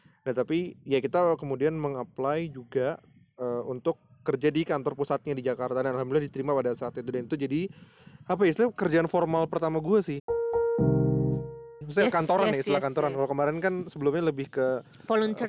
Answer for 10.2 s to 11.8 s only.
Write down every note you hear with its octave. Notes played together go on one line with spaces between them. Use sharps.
A#4
A#4
C2 C3 D#3 A#4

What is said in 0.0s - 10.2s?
Nah tapi ya kita kemudian mengapply juga eh, untuk kerja di kantor pusatnya di Jakarta dan alhamdulillah diterima pada saat itu dan itu jadi apa ya istilah kerjaan formal pertama gue sih.